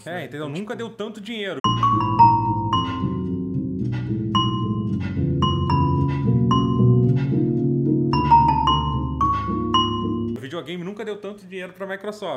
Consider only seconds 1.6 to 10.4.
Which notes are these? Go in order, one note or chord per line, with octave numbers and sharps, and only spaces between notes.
A#1 C6
C#6
G#2 E3
B5
A#1 A#5
G#2 E3
F2 C6
C3 D#3 F#3
F2
C3 D#3 F#3
B1
A2 E3 G#3
B1 C6
A2 E3 G#3
F#1
E2 C#3 F3
F#1 C6
E2 C#3 F3 B5
C#2
B2 F#3 A#3
C#2 C6
B2 F#3 A#3
C#3
F3 A#3 D#4
C#3
F3 A#3 D#4
D2 B5
A#5
C3 D#3
A5
D2 C6
C3 D#3
G#2 C#6
F3 A#3 D#4
G#2 C6
F3 A#3 D#4